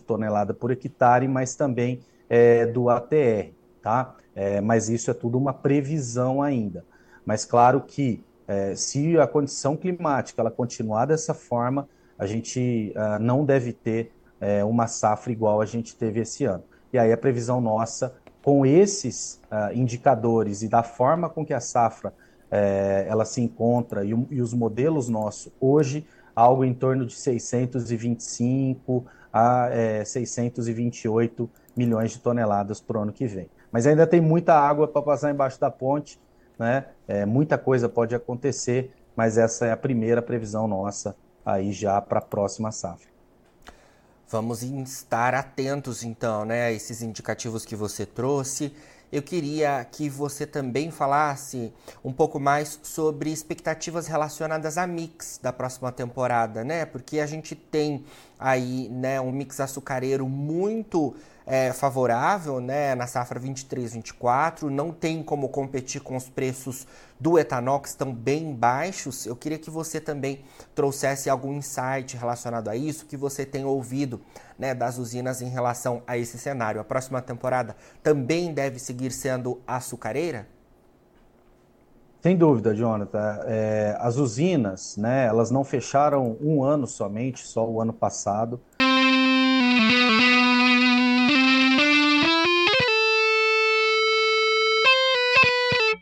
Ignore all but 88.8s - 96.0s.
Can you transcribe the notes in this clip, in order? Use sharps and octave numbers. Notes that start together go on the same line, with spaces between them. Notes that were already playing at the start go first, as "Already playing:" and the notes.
Already playing: C4
B3
A3
B3
A3
B3
D4
C4
D4
E4
F4
G#4
C5
B4
A4
C5
B4
C5
B4
B4
A4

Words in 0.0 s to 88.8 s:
tonelada por hectare, mas também eh, do ATR tá? É, mas isso é tudo uma previsão ainda. Mas claro que é, se a condição climática ela continuar dessa forma, a gente uh, não deve ter é, uma safra igual a gente teve esse ano. E aí a previsão nossa, com esses uh, indicadores e da forma com que a safra é, ela se encontra e, e os modelos nossos hoje, algo em torno de 625 a é, 628 milhões de toneladas para o ano que vem. Mas ainda tem muita água para passar embaixo da ponte, né? É, muita coisa pode acontecer, mas essa é a primeira previsão nossa aí já para a próxima safra. Vamos estar atentos então, né, a esses indicativos que você trouxe. Eu queria que você também falasse um pouco mais sobre expectativas relacionadas a mix da próxima temporada, né? Porque a gente tem aí, né, um mix açucareiro muito é, favorável né, na safra 23-24, não tem como competir com os preços do etanol, que estão bem baixos. Eu queria que você também trouxesse algum insight relacionado a isso, que você tem ouvido né, das usinas em relação a esse cenário. A próxima temporada também deve seguir sendo açucareira? Sem dúvida, Jonathan. É, as usinas, né, elas não fecharam um ano somente, só o ano passado,